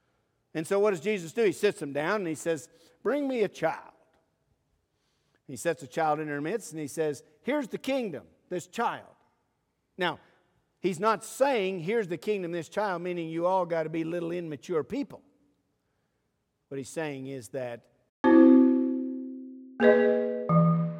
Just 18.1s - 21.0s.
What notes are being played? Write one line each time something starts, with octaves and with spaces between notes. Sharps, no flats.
C4 E4 F#4 C5
A#3 G#4 B4 D#5
E3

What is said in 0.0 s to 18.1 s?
And so what does Jesus do? He sits them down and he says, Bring me a child. He sets a child in their midst and he says, Here's the kingdom, this child. Now, he's not saying, Here's the kingdom, this child, meaning you all got to be little immature people. What he's saying is that